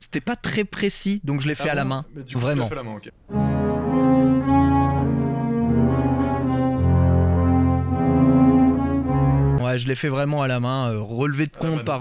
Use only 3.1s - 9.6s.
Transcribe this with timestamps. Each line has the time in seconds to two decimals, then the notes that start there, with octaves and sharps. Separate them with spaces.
3.30 E2 C#3 G#3
3.88 C4
4.45 E2 C#3 C#4
5.03 A#3
5.60 E2 C3
5.90 C#4
6.19 C#4
6.47 C4
6.75 F2 C3
7.34 C4
7.91 E2 C#3 C4
8.77 C#4
9.06 C#2 C#3 C4